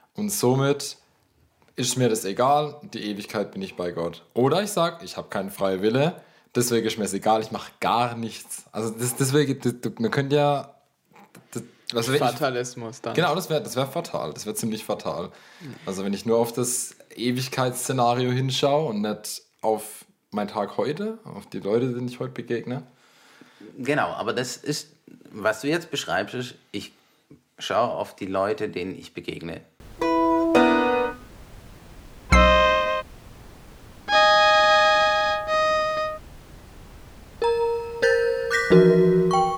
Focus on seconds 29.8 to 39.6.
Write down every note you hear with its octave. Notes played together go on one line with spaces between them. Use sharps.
E4 B4
A#3 B3 D4
B1 C5 D#5 E6 C7
D#5 G#5
D#5
A#4 A#5
A#4 C5 G6 A6
D6 F#6 G6 A#6 B6
E3 F3 F#4 A#4
G5 C#6